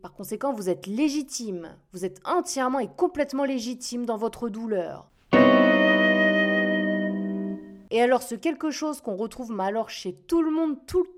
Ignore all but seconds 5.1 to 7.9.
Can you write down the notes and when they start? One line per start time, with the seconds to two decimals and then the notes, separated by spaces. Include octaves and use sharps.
5.33 G3 B3 C4 D#4 E4 C#5 D#5